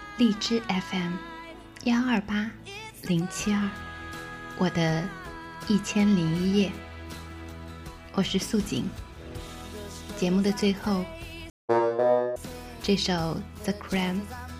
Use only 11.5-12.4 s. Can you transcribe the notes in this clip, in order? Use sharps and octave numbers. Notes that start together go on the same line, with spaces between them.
A#2
B2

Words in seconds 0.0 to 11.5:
荔枝 FM 幺二八零七二，我的一千零一夜，我是素锦。节目的最后，